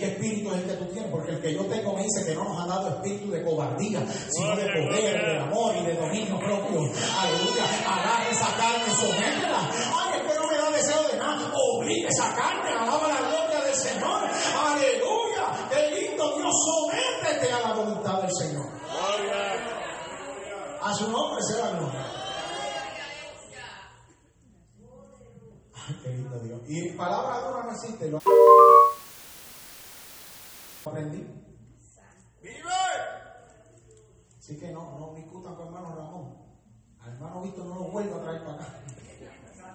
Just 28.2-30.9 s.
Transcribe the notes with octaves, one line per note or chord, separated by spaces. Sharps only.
G4 A#4 D5 B5
C6
D6
C#6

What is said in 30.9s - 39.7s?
aprendí. Así que no, no discutan con hermano Ramón. Al hermano Víctor no lo vuelvo a traer para acá.